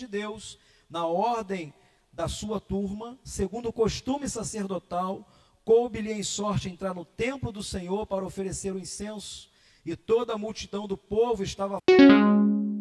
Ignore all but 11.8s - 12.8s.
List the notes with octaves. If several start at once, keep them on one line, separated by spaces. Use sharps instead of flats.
F#4
C#4
G#3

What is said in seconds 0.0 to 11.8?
de Deus, na ordem da sua turma, segundo o costume sacerdotal, coube-lhe em sorte entrar no templo do Senhor para oferecer o incenso, e toda a multidão do povo estava